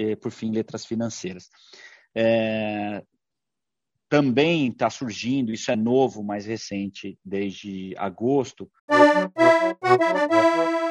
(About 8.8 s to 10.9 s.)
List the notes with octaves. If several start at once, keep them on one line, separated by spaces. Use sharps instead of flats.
B2 D4 D5
F#3
B2 E4 E5
F#3
B2 F#4 F#5
E4 E5
F#3
D4 D5
A2 E4 E5
E3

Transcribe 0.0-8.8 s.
por fim, letras financeiras. É, também está surgindo, isso é novo, mais recente, desde agosto.